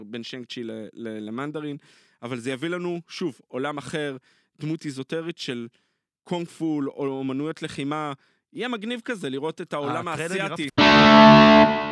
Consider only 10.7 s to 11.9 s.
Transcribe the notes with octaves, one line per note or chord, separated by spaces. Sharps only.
D3 A3